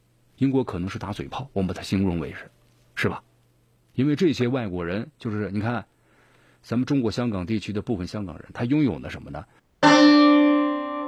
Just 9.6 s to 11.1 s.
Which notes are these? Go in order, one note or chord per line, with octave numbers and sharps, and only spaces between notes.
C4 D4